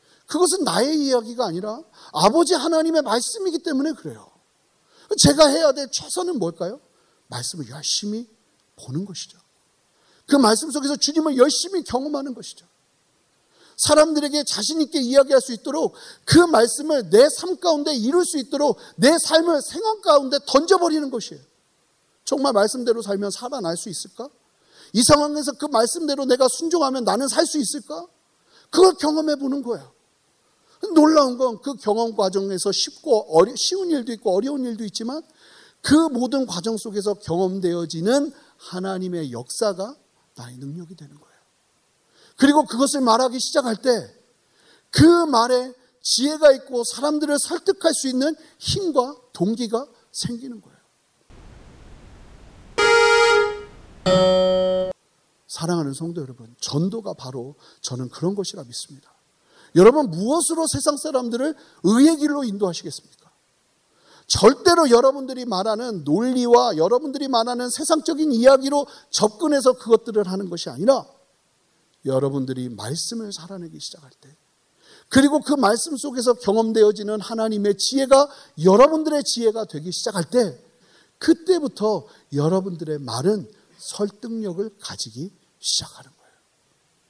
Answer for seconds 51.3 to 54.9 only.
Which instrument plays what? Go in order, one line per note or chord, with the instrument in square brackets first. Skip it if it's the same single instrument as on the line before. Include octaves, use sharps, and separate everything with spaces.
[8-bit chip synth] G#4 A#4
[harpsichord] F#3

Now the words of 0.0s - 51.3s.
그것은 나의 이야기가 아니라 아버지 하나님의 말씀이기 때문에 그래요. 제가 해야 될 최선은 뭘까요? 말씀을 열심히 보는 것이죠. 그 말씀 속에서 주님을 열심히 경험하는 것이죠. 사람들에게 자신있게 이야기할 수 있도록 그 말씀을 내 삶 가운데 이룰 수 있도록 내 삶을 생활 가운데 던져버리는 것이에요. 정말 말씀대로 살면 살아날 수 있을까? 이 상황에서 그 말씀대로 내가 순종하면 나는 살 수 있을까? 그걸 경험해 보는 거예요. 놀라운 건 그 경험 과정에서 쉽고 어리, 쉬운 일도 있고 어려운 일도 있지만 그 모든 과정 속에서 경험되어지는 하나님의 역사가 나의 능력이 되는 거예요. 그리고 그것을 말하기 시작할 때 그 말에 지혜가 있고 사람들을 설득할 수 있는 힘과 동기가 생기는 거예요.